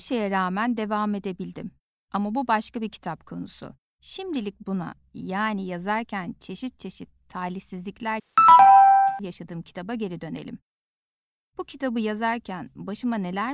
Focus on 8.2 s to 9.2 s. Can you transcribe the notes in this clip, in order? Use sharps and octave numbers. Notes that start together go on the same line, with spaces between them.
E6
B5
G5